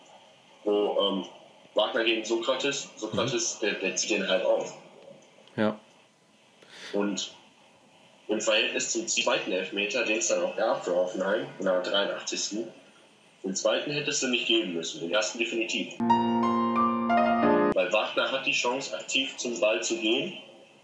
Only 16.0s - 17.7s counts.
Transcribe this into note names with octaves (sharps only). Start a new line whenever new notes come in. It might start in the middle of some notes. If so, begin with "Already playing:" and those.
Already playing: A#2 F3
A#5
C6
D6
F5
D#5
F5
F3 G#3 D4 D#5